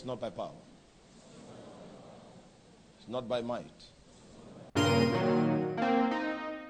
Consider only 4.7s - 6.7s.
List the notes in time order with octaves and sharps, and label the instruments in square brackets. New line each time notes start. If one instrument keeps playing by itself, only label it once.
[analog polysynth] G2 A#2 C#3 A#4 C6 D#7
A#2 D#3 F#3
A#3 C4
D#4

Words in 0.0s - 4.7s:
not by power, it's not by might,